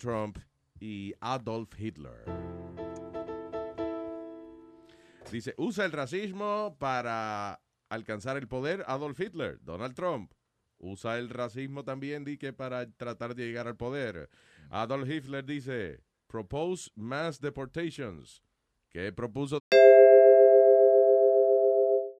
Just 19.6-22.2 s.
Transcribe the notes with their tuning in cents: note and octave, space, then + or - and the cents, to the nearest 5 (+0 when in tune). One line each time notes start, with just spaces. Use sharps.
G4 +45 C5 +0 E5 +0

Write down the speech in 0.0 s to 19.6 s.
Trump y Adolf Hitler. Dice: usa el racismo para alcanzar el poder. Adolf Hitler, Donald Trump. Usa el racismo también, di que para tratar de llegar al poder. Adolf Hitler dice: propose mass deportations. ¿Qué propuso